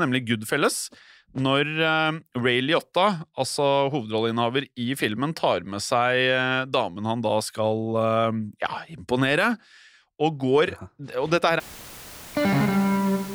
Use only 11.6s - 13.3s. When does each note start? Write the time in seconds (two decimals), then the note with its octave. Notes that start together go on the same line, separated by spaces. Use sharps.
12.37 D4
12.45 G3
12.52 C#3
12.60 G#3
12.68 G3